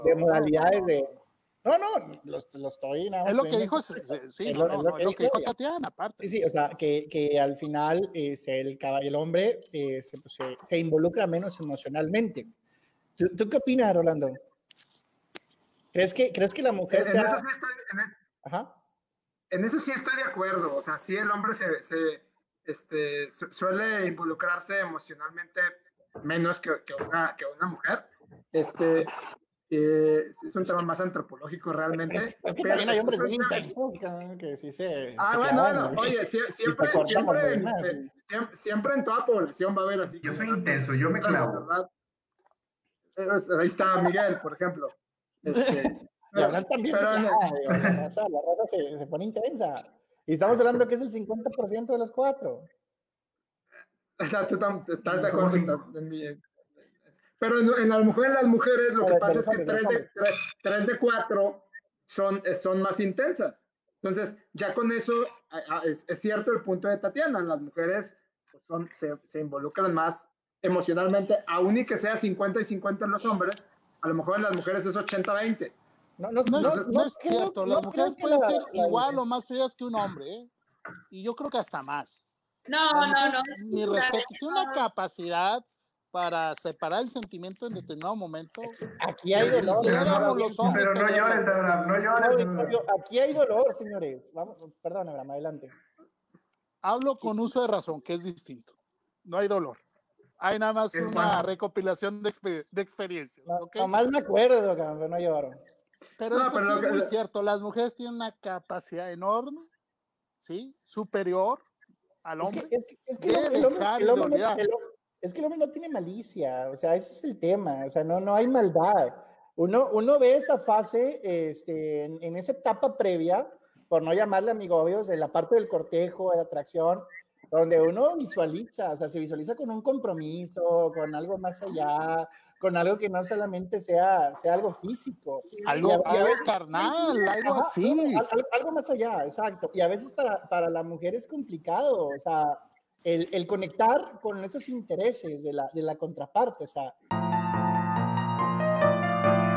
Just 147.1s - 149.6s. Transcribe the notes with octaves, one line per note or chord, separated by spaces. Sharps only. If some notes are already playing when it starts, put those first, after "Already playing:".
A2 F3 A#5
A5
A2 F3 A#5
A5
A#2 F3 A#5
A#5
A#2 F3 C6
D#5
D#5
A2 F3 D5
F5
A2 F3 D5